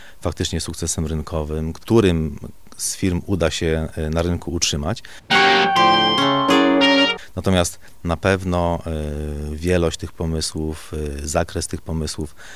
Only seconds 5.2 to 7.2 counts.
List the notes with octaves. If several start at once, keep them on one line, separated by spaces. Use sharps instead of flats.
G#1 F#3 A#3 C#4 G4 C#5 F#5 G5
A2 D3 F3 G4 C6
C#3 A3 C#4
F#3 C#4 E4 G#4 A#4 D5
D4 A#4